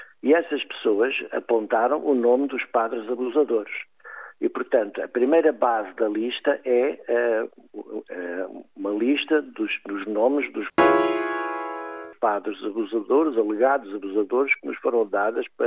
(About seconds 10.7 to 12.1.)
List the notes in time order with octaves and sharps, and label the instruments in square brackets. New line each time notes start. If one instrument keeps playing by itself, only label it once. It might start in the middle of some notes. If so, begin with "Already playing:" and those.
[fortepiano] E4 F4 G#4 B4 C#5